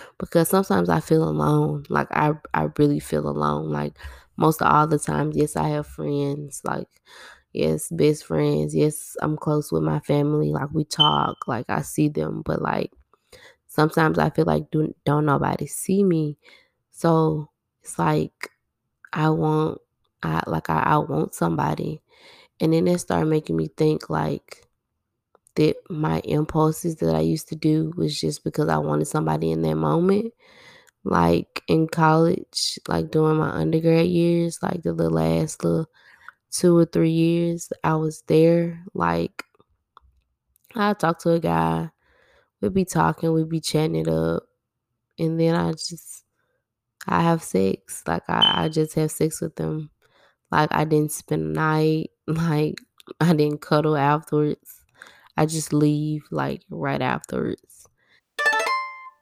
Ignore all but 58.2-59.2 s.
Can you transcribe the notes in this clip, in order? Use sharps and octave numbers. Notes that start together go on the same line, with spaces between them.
D5
A5
A4
E5
C6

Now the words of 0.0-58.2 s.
because sometimes I feel alone. Like I I really feel alone. Like most of all the time, yes, I have friends. Like yes, best friends. Yes, I'm close with my family. Like we talk. Like I see them, but like sometimes I feel like do, don't nobody see me. So it's like I want I like I, I want somebody. And then it started making me think like that my impulses that I used to do was just because I wanted somebody in that moment. Like in college, like during my undergrad years, like the, the last little two or three years I was there, like I talk to a guy, we'd be talking, we'd be chatting it up, and then I just I have sex. Like I, I just have sex with them. Like I didn't spend the night. Like I didn't cuddle afterwards. I just leave like right afterwards.